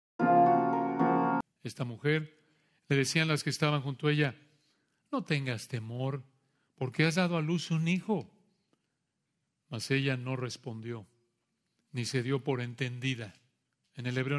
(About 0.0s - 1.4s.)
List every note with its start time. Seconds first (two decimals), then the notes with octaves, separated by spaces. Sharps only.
0.19 C#3 F3 A#3 F4
0.46 F#4
0.73 A#4
0.99 C#3 F3 A#3 F#4